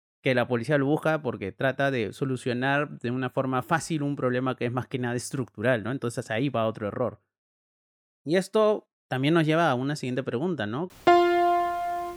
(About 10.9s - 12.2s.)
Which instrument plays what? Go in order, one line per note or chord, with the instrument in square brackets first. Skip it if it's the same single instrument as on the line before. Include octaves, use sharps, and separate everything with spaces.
[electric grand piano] F4 F5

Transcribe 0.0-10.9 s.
que la policía lo busca porque trata de solucionar de una forma fácil un problema que es más que nada estructural, ¿no? Entonces ahí va otro error. Y esto también nos lleva a una siguiente pregunta, ¿no?